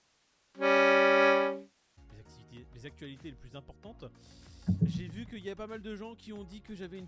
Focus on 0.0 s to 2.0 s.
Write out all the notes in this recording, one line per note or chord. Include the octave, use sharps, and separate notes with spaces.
G3 C#4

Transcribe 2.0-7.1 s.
les activités, les actualités les plus importantes. J'ai vu qu'il y a pas mal de gens qui ont dit que j'avais une